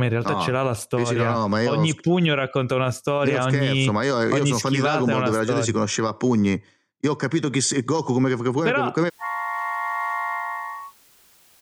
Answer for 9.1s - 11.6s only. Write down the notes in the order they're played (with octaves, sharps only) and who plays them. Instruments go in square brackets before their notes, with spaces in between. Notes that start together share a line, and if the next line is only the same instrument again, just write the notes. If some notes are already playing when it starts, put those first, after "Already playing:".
[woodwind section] F5 A5 A#5 C6 C#6